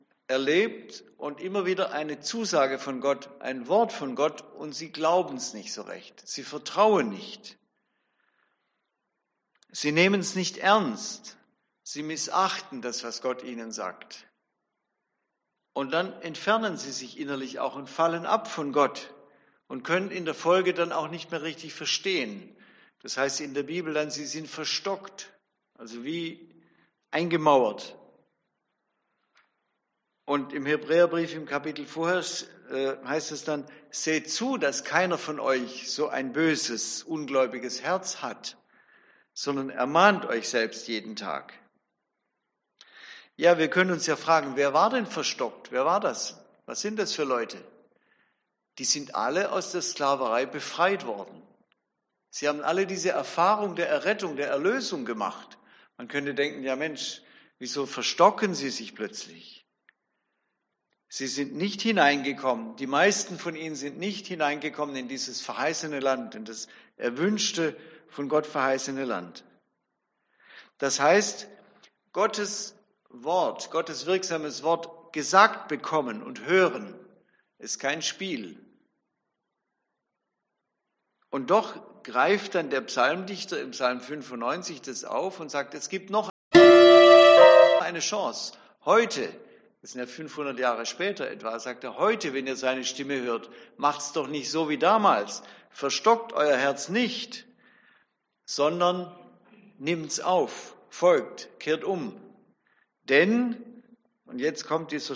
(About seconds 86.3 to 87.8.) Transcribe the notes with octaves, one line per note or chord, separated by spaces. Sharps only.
F4 D5 E5
C5 D#5 A#5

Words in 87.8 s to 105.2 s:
eine Chance. Heute, das sind ja 500 Jahre später etwa, sagt er, heute, wenn ihr seine Stimme hört, macht's doch nicht so wie damals. Verstockt euer Herz nicht, sondern nimmt's auf, folgt, kehrt um. Denn, und jetzt kommt dieser